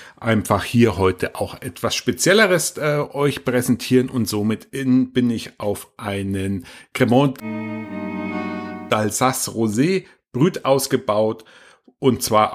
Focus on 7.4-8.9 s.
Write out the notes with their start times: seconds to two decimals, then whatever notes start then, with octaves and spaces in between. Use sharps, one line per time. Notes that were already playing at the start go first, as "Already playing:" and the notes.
Already playing: A2 A3 D#4
7.88 G2 F#3 A#3 D#4
8.31 F#4